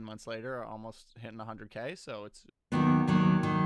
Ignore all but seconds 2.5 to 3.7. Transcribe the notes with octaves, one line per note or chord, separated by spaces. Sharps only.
D#2 D#3 F#3 B3
D#2 D#3 F#3 A#3
D#3 F#3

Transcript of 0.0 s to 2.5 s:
months later, almost hitting 100k. So it's